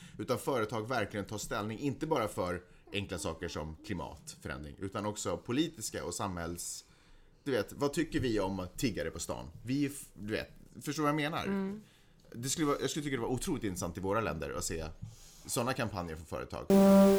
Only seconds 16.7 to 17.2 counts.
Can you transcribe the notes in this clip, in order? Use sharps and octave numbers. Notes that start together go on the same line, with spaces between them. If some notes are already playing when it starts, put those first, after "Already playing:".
Already playing: G3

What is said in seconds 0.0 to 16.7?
Utan företag verkligen tar ställning, inte bara för enkla saker som klimatförändring, utan också politiska och samhälls... Du vet, vad tycker vi om tiggare på stan? Vi, du vet, förstår vad jag menar? Det skulle vara, jag skulle tycka det var otroligt intressant i våra länder att se sådana kampanjer för företag.